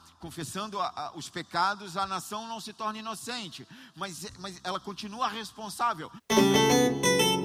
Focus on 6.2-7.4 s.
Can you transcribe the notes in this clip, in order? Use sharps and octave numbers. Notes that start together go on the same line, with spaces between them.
A3
C#3 G3
C#2 A3
C#2 B3
C#3
F#3 B4
F#3 A4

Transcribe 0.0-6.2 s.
confessando a, a, os pecados, a nação não se torna inocente, mas, mas ela continua responsável.